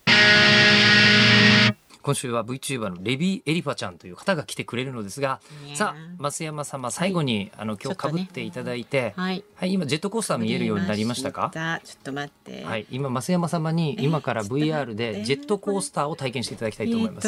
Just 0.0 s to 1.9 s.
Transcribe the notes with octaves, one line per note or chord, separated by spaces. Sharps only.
A#2 G#3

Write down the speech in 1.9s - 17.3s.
今週は VTuber のレビー・エリファちゃんという方が来てくれるのですが さあ、増山様、最後に、あの、今日被っていただいて、はい。はい、今、ジェットコースター見えるようになりましたか？ちょっと待って。はい、今、増山様に、今から VR でジェットコースターを体験していただきたいと思います。